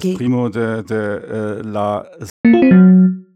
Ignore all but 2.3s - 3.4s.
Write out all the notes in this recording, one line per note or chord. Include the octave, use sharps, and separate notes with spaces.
A#3
F4
C4
F#3